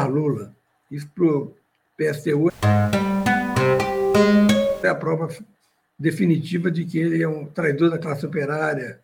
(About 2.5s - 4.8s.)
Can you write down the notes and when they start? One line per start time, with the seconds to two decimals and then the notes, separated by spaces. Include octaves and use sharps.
2.63 G#2
2.93 G3
3.26 B3
3.56 C3
3.80 G4
4.14 G#3
4.49 C#5